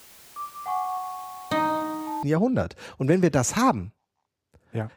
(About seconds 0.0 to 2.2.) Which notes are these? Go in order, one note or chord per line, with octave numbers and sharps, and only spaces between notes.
D6
F#5 G#5 C#6
D#4
A5